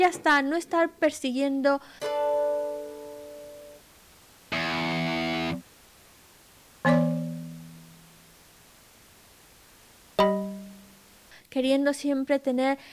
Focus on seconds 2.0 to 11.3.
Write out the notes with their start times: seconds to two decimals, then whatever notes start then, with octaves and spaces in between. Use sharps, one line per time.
2.02 D4 A4 B4 D5
4.53 E2
6.85 E3 B3 C#5 D5 D6
10.19 G3 D#5 B5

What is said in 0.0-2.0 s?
ya está, no estar persiguiendo,